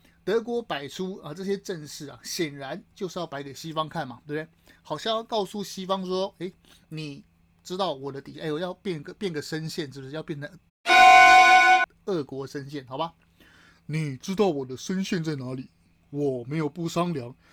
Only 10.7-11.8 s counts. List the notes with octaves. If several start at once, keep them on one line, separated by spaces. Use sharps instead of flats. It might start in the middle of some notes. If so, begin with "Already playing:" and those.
F4 F#5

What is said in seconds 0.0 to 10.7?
德国摆出啊这些阵势啊，显然就是要摆给西方看嘛，对不对？好像要告诉西方说，哎，你知道我的底，哎，我要变个变个声线，是不是要变成